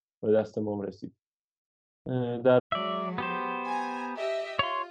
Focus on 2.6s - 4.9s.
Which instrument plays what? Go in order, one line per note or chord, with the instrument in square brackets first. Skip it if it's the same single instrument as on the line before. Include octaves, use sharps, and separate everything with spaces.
[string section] F#3 G#3 [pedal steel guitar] D5 E5
[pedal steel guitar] B3 G4 C5
[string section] G#5 A#5
G4 D#5 E5
[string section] F4 [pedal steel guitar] C#5 C6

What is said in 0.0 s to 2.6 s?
به دست ما رسید. در